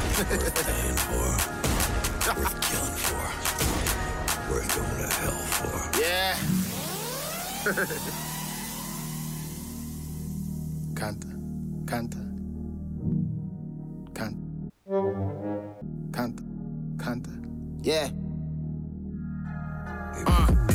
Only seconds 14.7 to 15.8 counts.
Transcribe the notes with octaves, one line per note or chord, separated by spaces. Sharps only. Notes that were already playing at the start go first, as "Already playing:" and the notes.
G3
G#2
G2
D3
G#2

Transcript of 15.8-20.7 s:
counter, counter. Yeah. Uh,